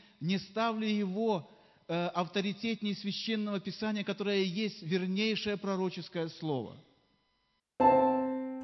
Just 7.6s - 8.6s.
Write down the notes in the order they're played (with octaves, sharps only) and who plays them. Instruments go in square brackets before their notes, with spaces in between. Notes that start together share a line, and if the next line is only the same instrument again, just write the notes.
[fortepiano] C4 A5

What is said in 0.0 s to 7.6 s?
не ставлю его э, авторитетнее священного писания, которое есть вернейшее пророческое слово.